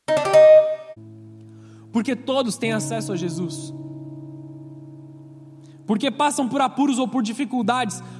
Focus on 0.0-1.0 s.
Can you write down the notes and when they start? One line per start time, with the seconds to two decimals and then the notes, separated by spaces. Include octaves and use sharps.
0.08 D#4
0.17 D4
0.25 G4
0.33 D#4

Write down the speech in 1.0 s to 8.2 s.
Porque todos têm acesso a Jesus. Porque passam por apuros ou por dificuldades